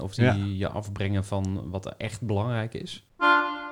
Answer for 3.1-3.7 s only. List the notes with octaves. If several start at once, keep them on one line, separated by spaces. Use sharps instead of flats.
D4 F4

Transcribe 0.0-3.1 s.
Of die Ja. je afbrengen van wat er echt belangrijk is.